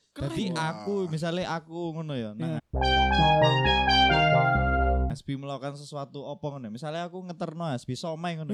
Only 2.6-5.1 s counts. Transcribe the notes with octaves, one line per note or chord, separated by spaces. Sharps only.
C2
G5
C2
G#5
D#3
C3 A#5
C2 G#5
C2 G5
D#3 F5
C3
C2
C2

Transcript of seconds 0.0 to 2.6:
Jadi aku misalnya aku ngono ya, nang Iya.